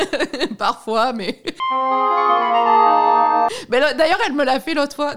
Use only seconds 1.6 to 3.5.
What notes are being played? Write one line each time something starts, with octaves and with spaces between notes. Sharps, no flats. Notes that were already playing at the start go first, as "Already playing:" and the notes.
Already playing: C6
C4
G#4
F4
C#6
A#3 C6
B5
A#3
A#5
G#4 A5
D#4
A#3
A#3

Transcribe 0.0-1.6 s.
Parfois, mais,